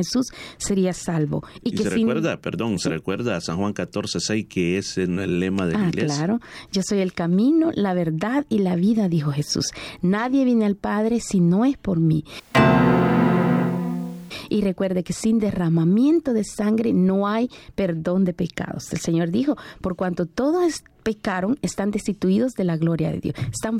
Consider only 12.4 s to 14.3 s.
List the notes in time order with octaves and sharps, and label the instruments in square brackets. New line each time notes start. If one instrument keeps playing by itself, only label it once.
[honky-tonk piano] F#1 D2 [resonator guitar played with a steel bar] C3 A5 [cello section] F3 B3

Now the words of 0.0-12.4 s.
Jesús sería salvo. Y, Y, que se sin- recuerda, perdón, se recuerda a San Juan 14, 6, que es en el lema de la Ah, iglesia. claro. Yo soy el camino, la verdad y la vida, dijo Jesús. Nadie viene al Padre si no es por mí.